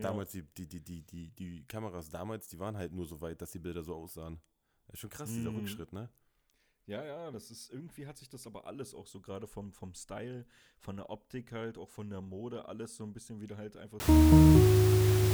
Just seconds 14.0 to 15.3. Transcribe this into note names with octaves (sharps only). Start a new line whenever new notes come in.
D#2 D#4
D#3 D#4
G#2 F#4